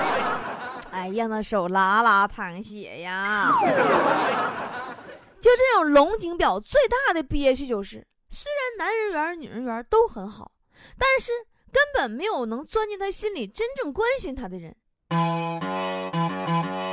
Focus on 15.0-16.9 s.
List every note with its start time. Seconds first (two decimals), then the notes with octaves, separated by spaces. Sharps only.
15.11 E3
15.61 F#2
16.13 E3
16.29 F#2
16.47 E3
16.63 F#2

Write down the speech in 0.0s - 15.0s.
哎呀，那手拉拉淌血呀！就这种龙井表最大的憋屈就是，虽然男人缘、女人缘都很好，但是根本没有能钻进他心里、真正关心他的人。